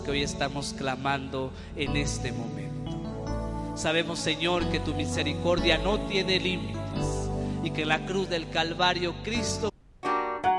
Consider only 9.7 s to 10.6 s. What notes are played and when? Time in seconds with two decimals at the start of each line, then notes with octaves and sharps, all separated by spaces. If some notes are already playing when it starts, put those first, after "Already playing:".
10.03 G3 A#3 D4 F#4
10.44 F#3 F#5